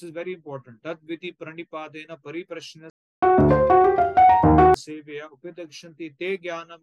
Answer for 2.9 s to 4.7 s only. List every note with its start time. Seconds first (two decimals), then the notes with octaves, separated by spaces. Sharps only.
3.22 F#4
3.38 D2
3.51 C5
3.70 F#4
3.84 G4
3.98 F5
4.17 F#5
4.29 A#5
4.43 D#2
4.58 F#4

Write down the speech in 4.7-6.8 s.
seveya upidakshanti te jnanam